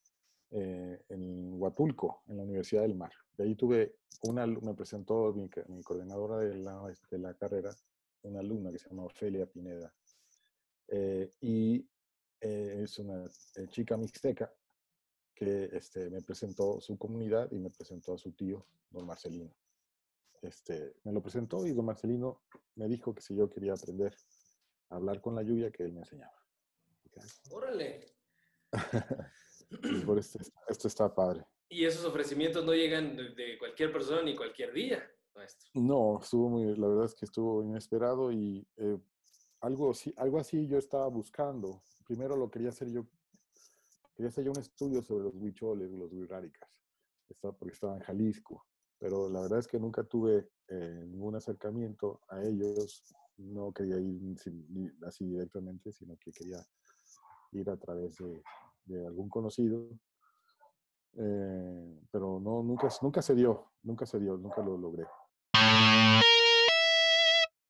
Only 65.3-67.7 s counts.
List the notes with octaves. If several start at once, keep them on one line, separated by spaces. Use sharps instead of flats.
A2
A#4
E5